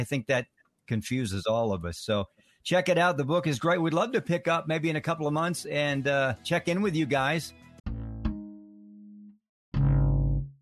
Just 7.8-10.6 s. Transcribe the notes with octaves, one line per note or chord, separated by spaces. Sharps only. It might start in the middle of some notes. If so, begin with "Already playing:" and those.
A1
G#3 D#4
G#1 C#3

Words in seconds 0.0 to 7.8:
think that confuses all of us. So check it out. The book is great. We'd love to pick up maybe in a couple of months and uh, check in with you guys.